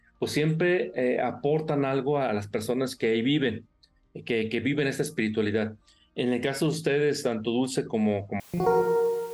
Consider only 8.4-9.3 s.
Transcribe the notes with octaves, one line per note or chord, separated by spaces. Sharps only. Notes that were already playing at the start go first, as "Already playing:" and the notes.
F3
F#4
A#4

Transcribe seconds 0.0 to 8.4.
pues siempre eh, aportan algo a las personas que ahí viven, que, viven esta espiritualidad. En el caso de ustedes, tanto Dulce como,